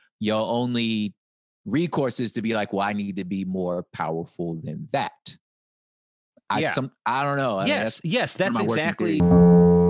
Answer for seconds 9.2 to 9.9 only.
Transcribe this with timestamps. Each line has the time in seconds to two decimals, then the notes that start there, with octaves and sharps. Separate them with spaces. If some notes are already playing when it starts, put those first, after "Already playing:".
Already playing: F2
9.31 F2